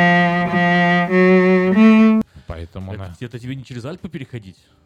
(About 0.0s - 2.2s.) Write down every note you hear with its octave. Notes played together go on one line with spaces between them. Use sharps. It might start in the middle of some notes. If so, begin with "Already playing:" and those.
Already playing: F3
F3
F#3
A3